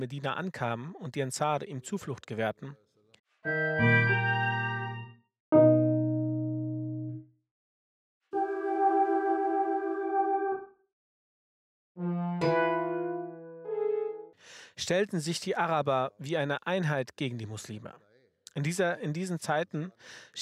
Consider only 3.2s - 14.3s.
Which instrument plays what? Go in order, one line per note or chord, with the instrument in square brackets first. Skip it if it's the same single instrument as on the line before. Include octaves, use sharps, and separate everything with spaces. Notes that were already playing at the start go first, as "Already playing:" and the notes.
[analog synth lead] D#3 [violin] E5 [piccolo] G6
[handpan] A#2 G3 A#3 [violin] B5 D6
[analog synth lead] G4 [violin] A#5
[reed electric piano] B2 D#4
[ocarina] E4 [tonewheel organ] G4
[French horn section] F3
[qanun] E3 B4 [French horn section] F4
[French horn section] G#4 A4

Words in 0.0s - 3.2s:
Medina ankamen und die Ansar ihm Zuflucht gewährten,